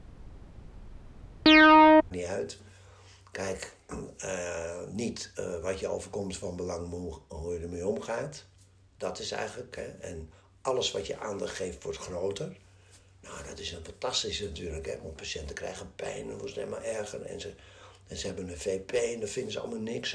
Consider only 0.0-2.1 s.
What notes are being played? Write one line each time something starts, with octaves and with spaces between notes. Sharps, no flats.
D#4